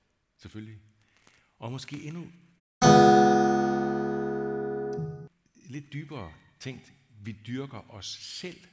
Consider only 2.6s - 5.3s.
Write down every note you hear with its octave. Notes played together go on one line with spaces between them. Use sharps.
C#2 B3